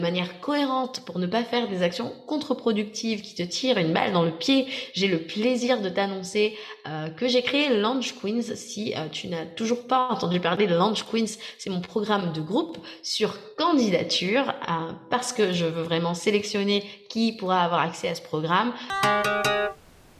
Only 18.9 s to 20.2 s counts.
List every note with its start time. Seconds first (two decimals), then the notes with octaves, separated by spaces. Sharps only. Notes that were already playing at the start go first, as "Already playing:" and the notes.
Already playing: G4
19.03 G#3
19.24 G#3
19.44 G#3